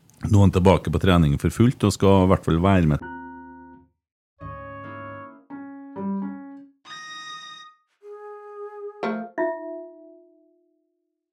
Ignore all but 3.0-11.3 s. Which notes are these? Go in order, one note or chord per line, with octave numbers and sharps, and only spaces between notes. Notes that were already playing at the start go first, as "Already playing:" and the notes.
D#2 C4 F4 A#5 F#6
D2 G#2 C#4 C#5 D#5
A#3 D#4 E4
C#4
G3
C#4
D#6 A#6
G#4
F3 A3 A#4
D#4 F4 E5